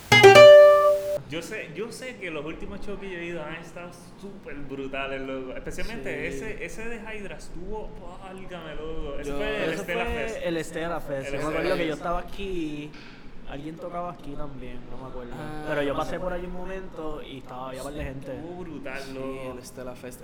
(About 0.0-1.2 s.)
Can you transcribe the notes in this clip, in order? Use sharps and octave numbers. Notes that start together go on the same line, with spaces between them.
G#4
G4
D5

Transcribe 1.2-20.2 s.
Yo sé, yo sé que los últimos shows que yo he ido han estado súper brutales, loco. Especialmente Sí. ese, ese de Hydra estuvo, válgame, loco. Ese Yo- fue el fue Fest. el Estela Fest. Me Estela acuerdo que yo estaba aquí. Alguien tocaba aquí también, no me acuerdo. Ah, Pero yo no pasé sé. por allí un momento y estaba había par de gente. Estuvo brutal, Sí, loco. el Stella Fest.